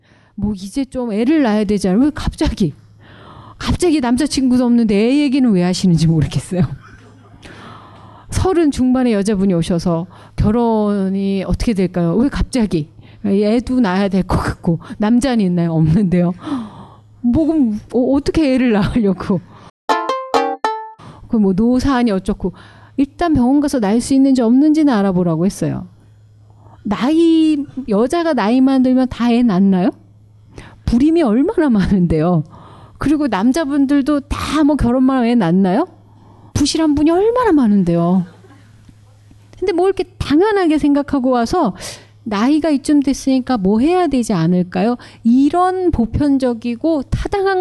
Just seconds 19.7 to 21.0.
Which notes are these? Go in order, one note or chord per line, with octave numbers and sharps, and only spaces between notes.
E4 F4 A4
C5
D#3 C#4 G4
A4